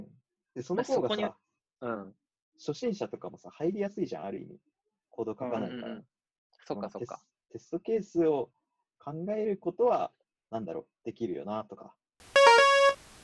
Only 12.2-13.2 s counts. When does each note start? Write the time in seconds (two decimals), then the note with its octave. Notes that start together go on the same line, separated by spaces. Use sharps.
12.36 C#5
12.47 A#4
12.57 C#5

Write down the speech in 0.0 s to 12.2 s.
うん、で、その方がさ、うん。初心者とかもさ、入りやすいじゃん、ある意味。コード書かないから。うんうんうんそっかそっか。テステストケースを考えることは、なんだろう、できるよなとか、